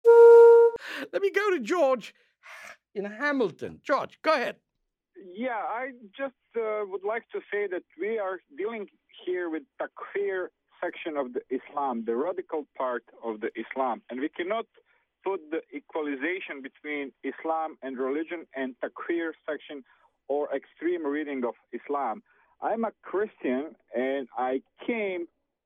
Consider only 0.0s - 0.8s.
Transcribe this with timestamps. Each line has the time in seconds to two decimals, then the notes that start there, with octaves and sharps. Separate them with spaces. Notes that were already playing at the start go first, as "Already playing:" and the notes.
0.06 A#4